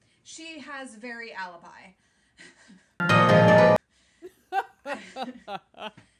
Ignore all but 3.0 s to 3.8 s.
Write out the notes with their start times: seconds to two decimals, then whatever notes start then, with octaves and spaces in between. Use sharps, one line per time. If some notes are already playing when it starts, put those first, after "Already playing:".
Already playing: F3 F5
3.09 A#2 D#5
3.29 F3 G#3
3.48 A#2 D5
3.58 B4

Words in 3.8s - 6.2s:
the